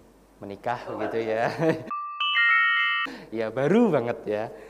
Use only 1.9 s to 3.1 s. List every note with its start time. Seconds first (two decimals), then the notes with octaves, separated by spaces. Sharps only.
1.91 D6
2.20 D6 E7 F#7 G7
2.34 F6 A#6 C7 E7
2.49 E6 C#7
2.77 C7 E7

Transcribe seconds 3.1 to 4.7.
ya baru banget ya.